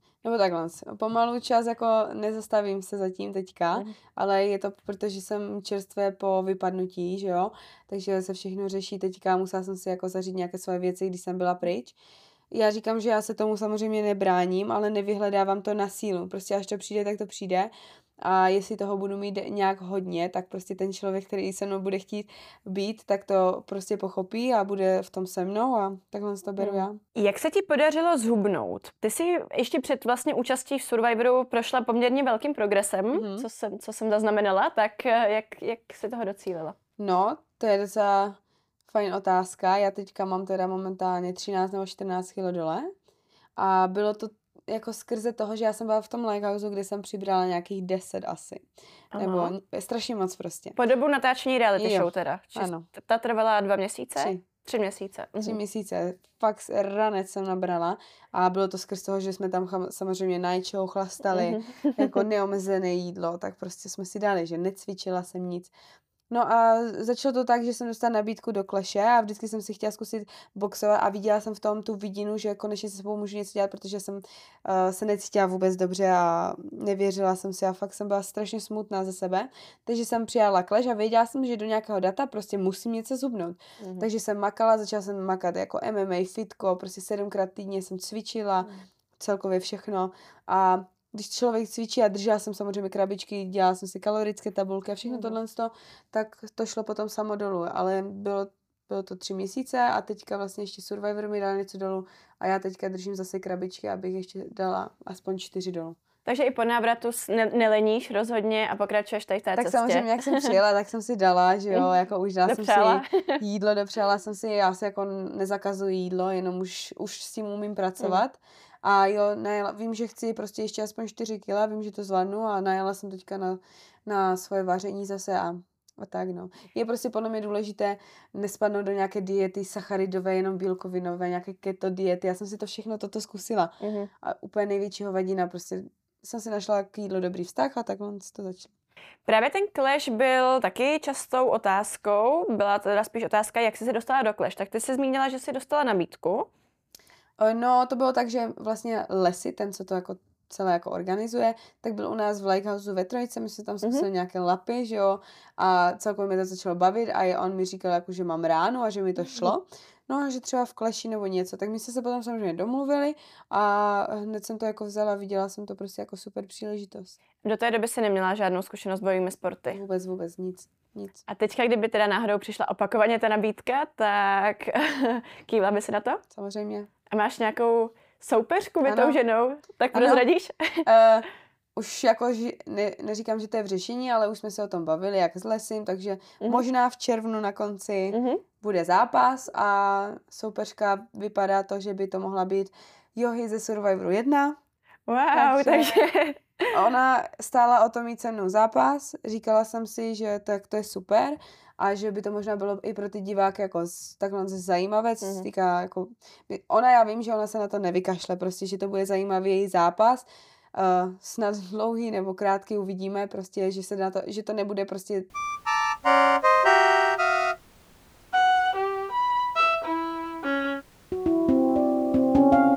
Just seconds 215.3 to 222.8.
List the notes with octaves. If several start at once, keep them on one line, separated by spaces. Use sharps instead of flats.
D6
A5 A#5 D6 E6
C#4 D5 F#5 A#5 C6
C5 D#5
F#4 G4 E5 A#5 G6
F#4 E5 F5 D#6 F6
F#5
G4
B5
E5
E4
C#4
F#4
E4
C4
D5
C4
C#4
F5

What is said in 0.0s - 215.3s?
nebo takhle, pomalu čas jako nezastavím se zatím teďka, mm. ale je to protože jsem čerstvé po vypadnutí, že jo, takže se všechno řeší teďka, musela jsem si jako zařídit nějaké svoje věci, když jsem byla pryč. Já říkám, že já se tomu samozřejmě nebráním, ale nevyhledávám to na sílu. Prostě až to přijde, tak to přijde a jestli toho budu mít nějak hodně, tak prostě ten člověk, který se mnou bude chtít být, tak to prostě pochopí a bude v tom se mnou a takhle to beru já. Jak se ti podařilo zhubnout? Ty jsi ještě před vlastně účastí v Survivoru prošla poměrně velkým progresem, mm-hmm. co, jsem, co jsem zaznamenala, tak eh, jak, jak se toho docílila? No, to je docela fajn otázka. Já teďka mám teda momentálně 13 nebo 14 kg dole a bylo to jako skrze toho, že já jsem byla v tom Lighthouse, kde jsem přibrala nějakých 10 asi. Aha. Nebo strašně moc prostě. Po dobu natáčení reality jo. show teda. Čist, ano. Ta trvala dva měsíce? Tři. Tři měsíce. Tři mhm. měsíce. Fakt ranec jsem nabrala a bylo to skrz toho, že jsme tam samozřejmě najčeho chlastali, mhm. jako neomezené jídlo, tak prostě jsme si dali, že necvičila jsem nic. No a začalo to tak, že jsem dostala nabídku do kleše a vždycky jsem si chtěla zkusit boxovat a viděla jsem v tom tu vidinu, že konečně se sebou můžu něco dělat, protože jsem uh, se necítila vůbec dobře a nevěřila jsem si a fakt jsem byla strašně smutná ze sebe. Takže jsem přijala kleš a věděla jsem, že do nějakého data prostě musím něco zubnout. Mm-hmm. Takže jsem makala, začala jsem makat jako MMA, fitko, prostě sedmkrát týdně jsem cvičila, mm-hmm. celkově všechno a když člověk cvičí a držela jsem samozřejmě krabičky, dělala jsem si kalorické tabulky a všechno mm. tohle, tak to šlo potom samo dolů, ale bylo, bylo to tři měsíce a teďka vlastně ještě Survivor mi dal něco dolů a já teďka držím zase krabičky, abych ještě dala aspoň čtyři dolů. Takže i po návratu ne- neleníš rozhodně a pokračuješ tady v té tak cestě. samozřejmě, jak jsem přijela, tak jsem si dala, že jo, jako už dala dopřála. jsem si jídlo, dopřála jsem si, já si jako nezakazuji jídlo, jenom už, už s tím umím pracovat. Mm. A jo, najela, vím, že chci prostě ještě aspoň 4 kila, vím, že to zvládnu a najela jsem teďka na, na svoje vaření zase a a tak no. Je prostě podle mě důležité nespadnout do nějaké diety sacharidové, jenom bílkovinové, nějaké keto diety. Já jsem si to všechno toto zkusila. Mm-hmm. A úplně největšího vadina, prostě jsem si našla k jídlu dobrý vztah a tak on to začalo. Právě ten clash byl taky častou otázkou. Byla to teda spíš otázka, jak jsi se dostala do clash. Tak ty jsi zmínila, že jsi dostala nabídku. No, to bylo tak, že vlastně Lesy, ten, co to jako celé jako organizuje, tak byl u nás v Lighthouse ve Trojce, my jsme tam zkusili mm-hmm. nějaké lapy, že jo, a celkově mi to začalo bavit a on mi říkal, jako, že mám ráno a že mi to šlo. Mm-hmm. No a že třeba v kleši nebo něco, tak my jsme se potom samozřejmě domluvili a hned jsem to jako vzala, viděla jsem to prostě jako super příležitost. Do té doby se neměla žádnou zkušenost s bojovými sporty? Vůbec, vůbec nic. Nic. A teďka, kdyby teda náhodou přišla opakovaně ta nabídka, tak kývla by se na to? Samozřejmě. A máš nějakou soupeřku vytouženou? Tak prozradíš? uh, už jako ne, neříkám, že to je v řešení, ale už jsme se o tom bavili, jak s lesím, takže uh-huh. možná v červnu na konci uh-huh. Bude zápas a soupeřka vypadá to, že by to mohla být Johy ze Survivoru 1. Wow, takže, takže... Ona stála o tom mít se mnou zápas, říkala jsem si, že tak to je super a že by to možná bylo i pro ty diváky jako takhle zajímavé, co se mhm. týká jako, ona já vím, že ona se na to nevykašle, prostě, že to bude zajímavý její zápas, uh, snad dlouhý nebo krátký uvidíme, prostě, že, se na to, že to nebude prostě